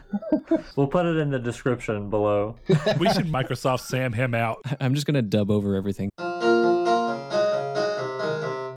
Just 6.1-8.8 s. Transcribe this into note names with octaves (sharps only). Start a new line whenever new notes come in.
F3
A#3 F4 A#4
F3
A#3 F4 A#4
C#3
G#3 D#4 F#4
C#3
G#3 D#4 F#4
C3
D#3 G#3
C3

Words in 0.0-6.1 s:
We'll put it in the description below. we should Microsoft Sam him out. I'm just gonna dub over everything